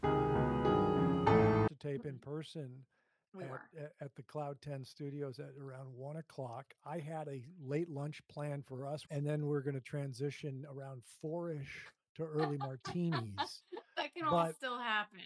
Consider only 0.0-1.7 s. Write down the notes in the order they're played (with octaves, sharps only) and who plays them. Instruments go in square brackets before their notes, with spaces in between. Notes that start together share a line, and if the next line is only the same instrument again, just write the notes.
[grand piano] C#2 C3 D#3 G#3 G#4
C#2 B2 G#3 B3
G2 D#3 F#3 G#4
F2 C#3 F3
A1 G#2 E3 A3 A4